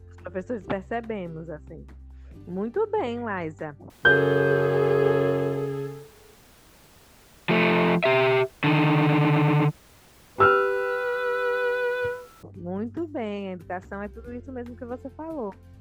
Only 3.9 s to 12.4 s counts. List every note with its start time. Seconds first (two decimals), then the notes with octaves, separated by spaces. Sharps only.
4.05 F#2 C#3 G#4 A4 G6
7.49 F3 A3
8.04 G4 E5
8.64 D3 D#3
10.38 G4 B4 E6 F6